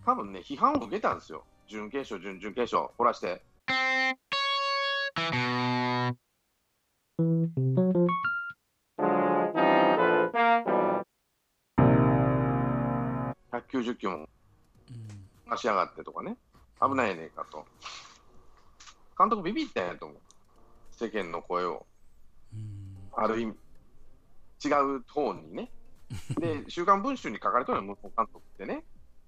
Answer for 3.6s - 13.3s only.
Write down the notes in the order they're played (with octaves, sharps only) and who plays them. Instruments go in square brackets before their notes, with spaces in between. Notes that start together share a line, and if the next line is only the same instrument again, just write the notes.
[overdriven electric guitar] C4
C#5
E3
B2
[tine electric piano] E3
C3
F#3
F3
C#6
F6
[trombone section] D3 F3 F#3 G#3
E3 F3 G3 C4 C#4 D#4
A#1 E2 F3 A4 B4
A#3
B1 F2 B2 E3 G3
[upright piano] A#1 C3 D#3